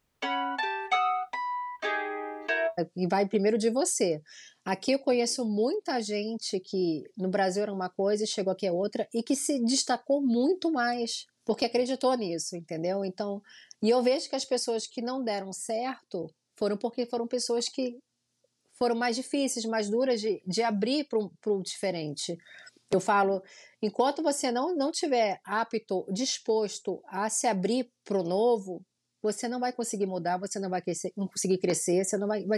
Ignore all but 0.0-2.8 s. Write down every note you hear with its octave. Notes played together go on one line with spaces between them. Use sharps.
C#4 F#5 B5
G4 A5
F#5 D#6 E6 F#6
B5
D#4 G4 G#4
E4 F#4 A#4 G6